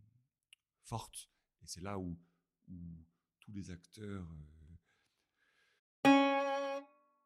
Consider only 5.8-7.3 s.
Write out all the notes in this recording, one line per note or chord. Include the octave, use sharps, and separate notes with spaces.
C#4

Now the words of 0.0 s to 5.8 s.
forte. Et c'est là où, tous les acteurs euh,